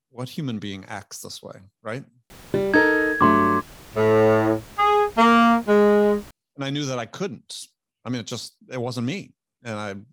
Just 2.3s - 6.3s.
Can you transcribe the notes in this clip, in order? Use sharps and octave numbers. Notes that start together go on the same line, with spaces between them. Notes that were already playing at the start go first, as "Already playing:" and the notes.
G3
D#4 A4 A#4 G#6
G2 F#3 A3 C6 D6
A2
G#4
A#3
G#3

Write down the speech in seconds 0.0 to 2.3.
what human being acts this way, right?